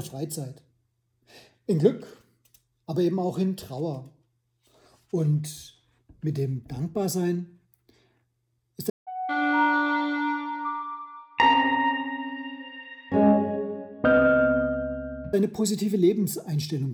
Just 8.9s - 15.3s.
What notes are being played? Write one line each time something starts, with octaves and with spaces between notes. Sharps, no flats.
F#5
D4
A#5
D6
C4 C#4 A#5
G#3 C#4
C#2 B3 C4 D#5 F6 G6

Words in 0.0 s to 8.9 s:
Freizeit. In Glück, aber eben auch in Trauer. Und mit dem Dankbarsein ist